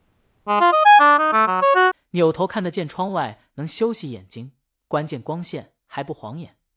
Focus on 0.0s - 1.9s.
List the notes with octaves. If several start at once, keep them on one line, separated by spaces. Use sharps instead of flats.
G#3
F4
D#5
G#5
D4
D#4
A3
F#3
C#5
F#4